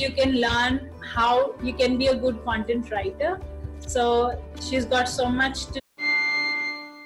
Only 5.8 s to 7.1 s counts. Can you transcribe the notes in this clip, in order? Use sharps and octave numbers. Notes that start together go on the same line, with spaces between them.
D4 C7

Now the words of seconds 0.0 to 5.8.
you can learn how you can be a good content writer. So she's got so much to